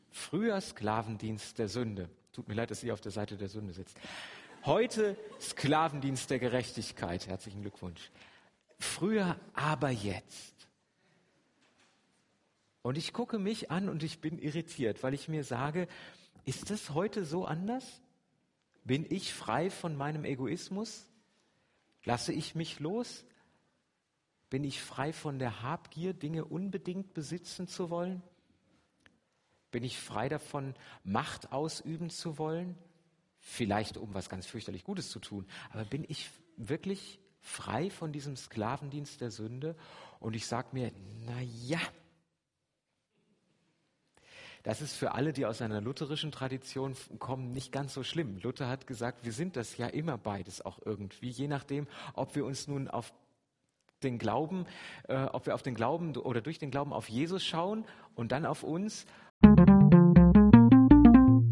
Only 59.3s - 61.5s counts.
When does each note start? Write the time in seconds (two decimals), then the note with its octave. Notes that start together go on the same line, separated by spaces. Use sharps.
59.43 D2 G#3
59.58 F3
59.67 G3
59.80 D3
59.92 F3
60.16 C2 F3
60.35 G#3
60.53 A#2 A#3
60.72 C4
60.90 A#1 D4
61.05 A#3
61.14 C4
61.27 A#2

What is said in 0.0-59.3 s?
Früher Sklavendienst der Sünde. Tut mir leid, dass ihr auf der Seite der Sünde sitzt. Heute Sklavendienst der Gerechtigkeit. Herzlichen Glückwunsch. Früher, aber jetzt. Und ich gucke mich an und ich bin irritiert, weil ich mir sage, ist das heute so anders? Bin ich frei von meinem Egoismus? Lasse ich mich los? Bin ich frei von der Habgier, Dinge unbedingt besitzen zu wollen? Bin ich frei davon, Macht ausüben zu wollen? Vielleicht um was ganz fürchterlich Gutes zu tun. Aber bin ich wirklich frei von diesem Sklavendienst der Sünde? Und ich sage mir, na ja, das ist für alle, die aus einer lutherischen Tradition kommen, nicht ganz so schlimm. Luther hat gesagt, wir sind das ja immer beides auch irgendwie, je nachdem, ob wir uns nun auf den Glauben, äh, ob wir auf den Glauben oder durch den Glauben auf Jesus schauen und dann auf uns